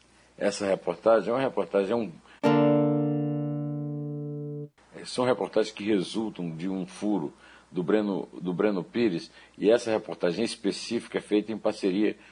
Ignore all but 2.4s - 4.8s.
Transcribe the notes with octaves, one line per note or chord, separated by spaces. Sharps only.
D3 A#3 D4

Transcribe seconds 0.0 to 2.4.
essa reportagem é uma reportagem, é um,